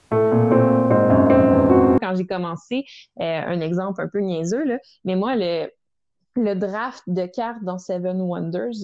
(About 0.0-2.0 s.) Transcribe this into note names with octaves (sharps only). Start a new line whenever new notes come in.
A2 A3
A#2
A#2 C4
G#2 C4
F#2
F#2
F2 C4
E2
F#4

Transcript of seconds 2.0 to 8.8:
quand j'ai commencé, euh, un exemple un peu niaiseux, là, mais moi, le, le draft de cartes dans Seven Wonders,